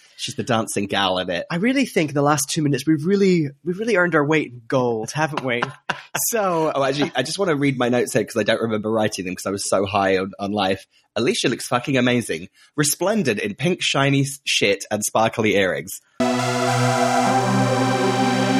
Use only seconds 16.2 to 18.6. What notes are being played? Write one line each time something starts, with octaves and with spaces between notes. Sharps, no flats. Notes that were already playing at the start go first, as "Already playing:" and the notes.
Already playing: B2 B3 E5
F5
G5
B2 G3 C4